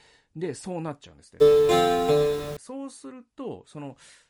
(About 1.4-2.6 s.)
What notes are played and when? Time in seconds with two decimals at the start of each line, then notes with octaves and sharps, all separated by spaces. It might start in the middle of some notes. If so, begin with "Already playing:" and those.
Already playing: D3 A4
1.69 F3 C4 F4
2.08 D3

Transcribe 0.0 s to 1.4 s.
で、そうなっちゃうんですね。